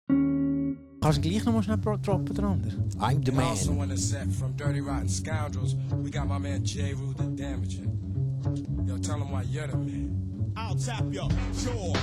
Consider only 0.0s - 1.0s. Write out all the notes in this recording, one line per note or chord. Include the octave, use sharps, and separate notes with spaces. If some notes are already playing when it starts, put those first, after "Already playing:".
D#2 C#4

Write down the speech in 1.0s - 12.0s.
kannst du gleich noch mal schnell droppen, der andere? I'm the And also man. on the set from Dirty Rotten Scoundrels, we got my man Jay Rue the Damaging. Yo, tell him why you're the man. I'll tap ya, sure.